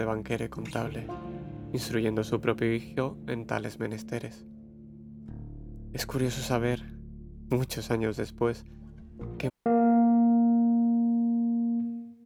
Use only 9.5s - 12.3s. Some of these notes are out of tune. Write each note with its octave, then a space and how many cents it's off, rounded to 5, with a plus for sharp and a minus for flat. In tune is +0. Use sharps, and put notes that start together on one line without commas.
A#3 +5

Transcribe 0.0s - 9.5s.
banquero y contable, instruyendo su propio hijo en tales menesteres. Es curioso saber, muchos años después, que